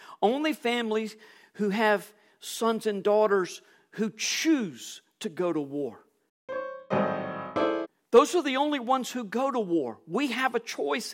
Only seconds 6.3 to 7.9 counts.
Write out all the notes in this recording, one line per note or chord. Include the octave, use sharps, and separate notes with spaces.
C5 C#5
G#1 A2 F#3 G3 C5 D#5
E4 G#4 A4 C5 D5 E5